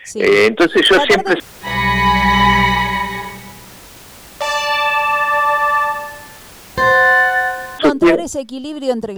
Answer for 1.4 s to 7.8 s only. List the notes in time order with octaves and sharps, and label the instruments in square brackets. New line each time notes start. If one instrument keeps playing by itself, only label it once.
[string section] B1 G3 G#5 B5 A#6 C#7
[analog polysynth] D5 A5
[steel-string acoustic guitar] C5 [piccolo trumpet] F#5 [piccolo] A6